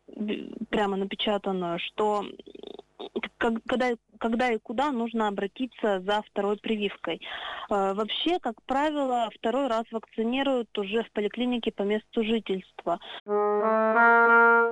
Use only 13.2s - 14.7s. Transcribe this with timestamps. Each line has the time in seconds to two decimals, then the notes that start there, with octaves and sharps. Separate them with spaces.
13.28 G#3
13.61 A3
13.95 A#3
14.27 A#3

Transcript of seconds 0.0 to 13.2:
прямо напечатанную, что когда, когда и куда нужно обратиться за второй прививкой. Э, вообще, как правило, второй раз вакцинируют уже в поликлинике по месту жительства.